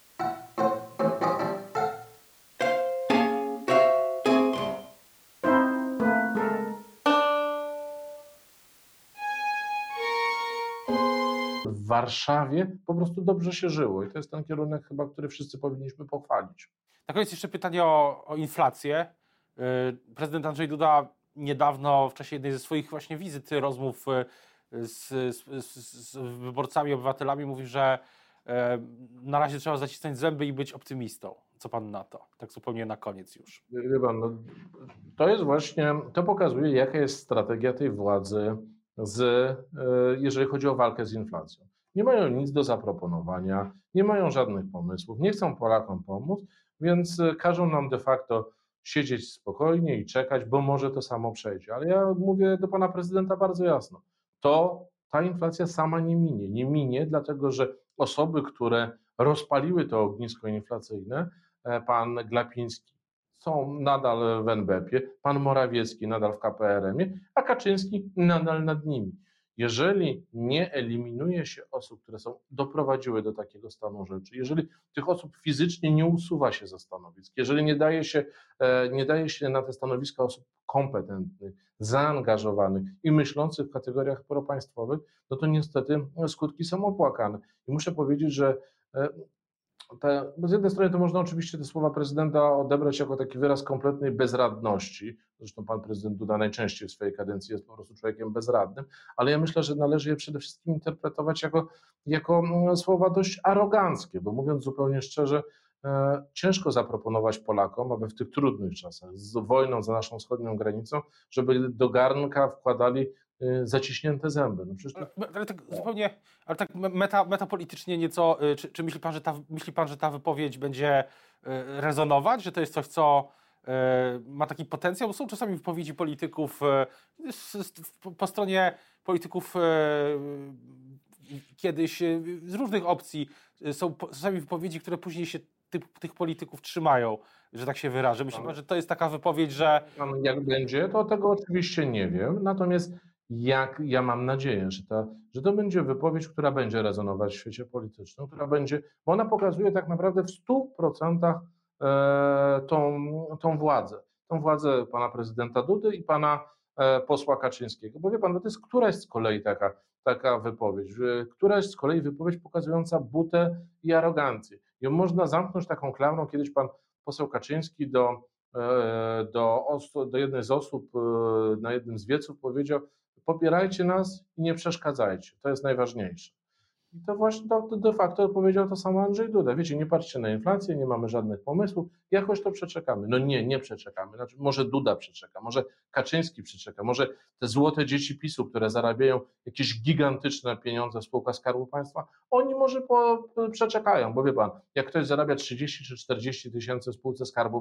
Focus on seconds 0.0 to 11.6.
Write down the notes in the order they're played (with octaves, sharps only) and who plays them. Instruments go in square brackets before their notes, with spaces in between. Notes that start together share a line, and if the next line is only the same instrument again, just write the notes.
[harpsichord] E4 F#5
A2 C5 F#5
A2 C3 E3
E2 G2 C4 C#4 D#5 D6
G3 D4 E4
A4 F5 F#5
[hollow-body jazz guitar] C5 F5
A#3 C#4 G#4 F5 G#5 A5
F#4 C5 C#5 E5 F5
A3 C4 G#4
C2 F2 C6
[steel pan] C4 D#4 E4 C5
A3 A#3 B4
G#3 A4 A#4
[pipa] D4
[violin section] G#5
A#4 C#6
[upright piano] B3 G#4 C5 [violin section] C6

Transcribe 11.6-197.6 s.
w Warszawie po prostu dobrze się żyło. I to jest ten kierunek chyba, który wszyscy powinniśmy pochwalić. Na koniec jeszcze pytanie o, o inflację. E, prezydent Andrzej Duda niedawno w czasie jednej ze swoich właśnie wizyt, rozmów e, z, z, z wyborcami, obywatelami mówi, że na razie trzeba zacisnąć zęby i być optymistą. Co pan na to? Tak zupełnie na koniec już. Pan, no, to jest właśnie, to pokazuje, jaka jest strategia tej władzy, z, e, jeżeli chodzi o walkę z inflacją. Nie mają nic do zaproponowania, nie mają żadnych pomysłów, nie chcą Polakom pomóc, więc e, każą nam de facto siedzieć spokojnie i czekać, bo może to samo przejdzie. Ale ja mówię do pana prezydenta bardzo jasno. To ta inflacja sama nie minie. Nie minie, dlatego że osoby, które rozpaliły to ognisko inflacyjne, pan Glapiński są nadal w NBP-ie, pan Morawiecki nadal w KPRM-ie, a Kaczyński nadal nad nimi. Jeżeli nie eliminuje się osób, które są, doprowadziły do takiego stanu rzeczy, jeżeli tych osób fizycznie nie usuwa się ze stanowisk, jeżeli nie daje się, e, nie daje się na te stanowiska osób kompetentnych, zaangażowanych i myślących w kategoriach propaństwowych, no to niestety skutki są opłakane. I muszę powiedzieć, że e, te, z jednej strony to można oczywiście te słowa prezydenta odebrać jako taki wyraz kompletnej bezradności. Zresztą pan prezydent Duda najczęściej w swojej kadencji jest po prostu człowiekiem bezradnym, ale ja myślę, że należy je przede wszystkim interpretować jako, jako mm, słowa dość aroganckie, bo mówiąc zupełnie szczerze, ciężko zaproponować Polakom, aby w tych trudnych czasach, z wojną za naszą wschodnią granicą, żeby do garnka wkładali Y, zaciśnięte zęby. No przecież to... ale, tak zupełnie, ale tak meta, metapolitycznie nieco, y, czy, czy myśli, pan, że ta, myśli pan, że ta wypowiedź będzie y, rezonować, że to jest coś, co ma taki potencjał, są czasami wypowiedzi polityków po stronie polityków kiedyś z różnych opcji są czasami wypowiedzi, które później się tych, tych polityków trzymają, że tak się wyrażę. Myślę że to jest taka wypowiedź, że... Jak będzie, to tego oczywiście nie wiem, natomiast jak ja mam nadzieję, że, ta, że to będzie wypowiedź, która będzie rezonować w świecie politycznym, która będzie, bo ona pokazuje tak naprawdę w 100% e, tą, tą władzę. Tą władzę pana prezydenta Dudy i pana e, posła Kaczyńskiego. Bo wie pan, to jest któraś z kolei taka, taka wypowiedź, któraś z kolei wypowiedź pokazująca butę i arogancję. Ją można zamknąć taką klamrą, kiedyś pan poseł Kaczyński do, e, do, do jednej z osób na jednym z wieców powiedział, popierajcie nas i nie przeszkadzajcie. To jest najważniejsze. I to właśnie to de facto powiedział to samo Andrzej Duda. Wiecie, nie patrzcie na inflację, nie mamy żadnych pomysłów, jakoś to przeczekamy. No nie, nie przeczekamy. Znaczy, może Duda przeczeka, może Kaczyński przeczeka, może te złote dzieci PiSu, które zarabiają jakieś gigantyczne pieniądze w spółkach Skarbu Państwa, oni może po, przeczekają, bo wie pan, jak ktoś zarabia 30 czy 40 tysięcy w spółce Skarbu